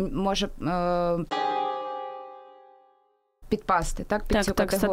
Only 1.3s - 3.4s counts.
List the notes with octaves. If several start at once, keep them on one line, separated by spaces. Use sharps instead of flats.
G4 G#4 C5